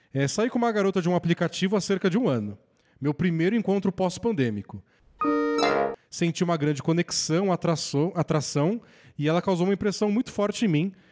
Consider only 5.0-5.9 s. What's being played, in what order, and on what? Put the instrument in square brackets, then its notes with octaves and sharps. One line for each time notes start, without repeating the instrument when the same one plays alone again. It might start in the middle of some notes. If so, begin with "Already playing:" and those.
[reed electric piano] D4 D#6 [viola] A#4
[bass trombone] C#2 [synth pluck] F5 E6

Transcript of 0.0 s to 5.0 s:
É, saí com uma garota de um aplicativo há cerca de um ano. Meu primeiro encontro pós-pandêmico.